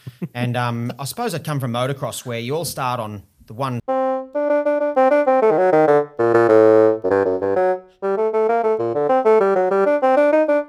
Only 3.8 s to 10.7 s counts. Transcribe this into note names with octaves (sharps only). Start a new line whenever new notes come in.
C4
D4
D4
D4
D4
C4
D4
C4
A3
D#3
F#3
D#3
D3
A#2
A#2
A2
F#2
G2
F#2
G2
F#3
G3
A3
A3
A#3
A3
A#2
D3
C4
A3
G3
F#3
G3
D4
C4
D4
D#4
D4